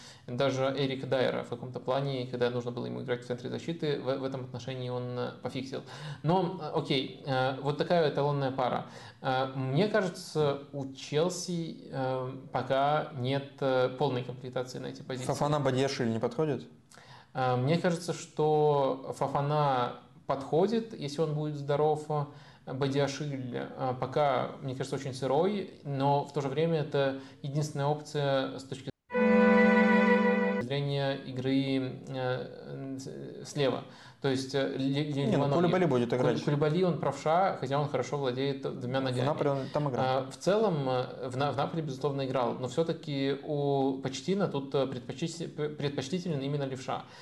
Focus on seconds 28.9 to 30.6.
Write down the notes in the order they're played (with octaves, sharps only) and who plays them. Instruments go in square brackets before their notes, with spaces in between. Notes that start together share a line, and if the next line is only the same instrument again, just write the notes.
[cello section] G3 A3 B4